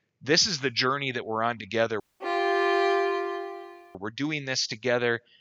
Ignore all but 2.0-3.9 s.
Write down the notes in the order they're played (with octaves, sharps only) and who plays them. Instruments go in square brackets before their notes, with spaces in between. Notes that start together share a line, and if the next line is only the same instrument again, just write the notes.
[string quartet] F4 G4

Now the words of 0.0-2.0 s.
this is the journey that we're on together.